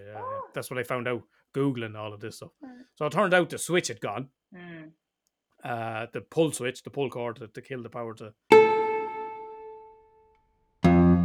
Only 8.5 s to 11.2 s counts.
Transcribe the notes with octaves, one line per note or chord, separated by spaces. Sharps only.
A4
F2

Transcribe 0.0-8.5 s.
Yeah, yeah. Oh. that's what I found out googling all of this stuff. Right. So it turned out the switch had gone. Mm. Uh, the pull switch, the pull cord to, to kill the power to,